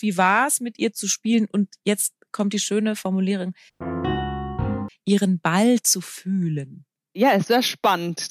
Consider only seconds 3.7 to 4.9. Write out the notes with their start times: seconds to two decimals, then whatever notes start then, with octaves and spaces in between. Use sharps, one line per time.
3.80 F2 E3 F4
4.04 C#2 F#4
4.59 G2 G#3 C4 D4 A#4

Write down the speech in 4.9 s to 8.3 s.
ihren Ball zu fühlen. Ja, es war spannend.